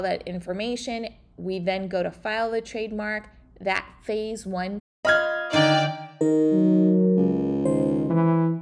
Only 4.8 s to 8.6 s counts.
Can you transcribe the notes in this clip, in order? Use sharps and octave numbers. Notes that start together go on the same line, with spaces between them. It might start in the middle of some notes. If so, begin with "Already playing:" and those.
F4 D#5 B5 F6 G#6
D3 D#3 D#4 D5 G5
D#3 A#4
F#3
C#2
D#3 C5
E3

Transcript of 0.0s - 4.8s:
that information, we then go to file the trademark. That phase one